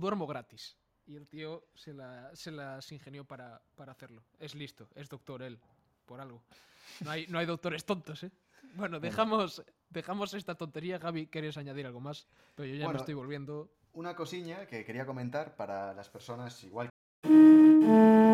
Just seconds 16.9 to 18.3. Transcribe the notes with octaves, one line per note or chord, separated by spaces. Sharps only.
D#4
A3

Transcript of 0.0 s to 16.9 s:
duermo gratis? Y el tío se, la, se las ingenió para, para hacerlo. Es listo, es doctor él, por algo. No hay, no hay doctores tontos, ¿eh? Bueno, dejamos, dejamos esta tontería. Gaby, ¿quieres añadir algo más? Pero yo ya Bueno, me estoy volviendo... Una cosilla que quería comentar para las personas, igual